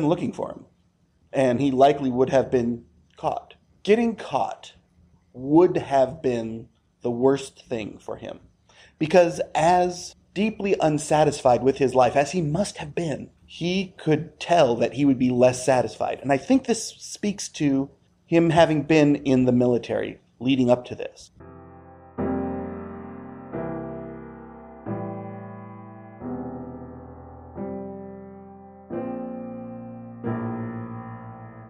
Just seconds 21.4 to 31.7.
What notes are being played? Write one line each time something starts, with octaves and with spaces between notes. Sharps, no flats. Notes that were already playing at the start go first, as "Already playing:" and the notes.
Already playing: F2 C3 E3
F1 F2 C3 G3 A#3
C2 C3 E3 A#3 E4
A2 E3 G3
E1 E2 C3
F2 C3 G3
A#1 A#2 F3 C4
A#1 A2 F3 A#3